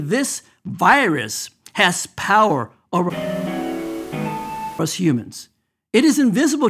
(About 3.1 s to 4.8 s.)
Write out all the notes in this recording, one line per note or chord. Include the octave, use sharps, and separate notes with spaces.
E2 F#3 C4 D5 D#5
E4 F#4 A4 C#5 F#5
D#3 G#3 A3 B3
A5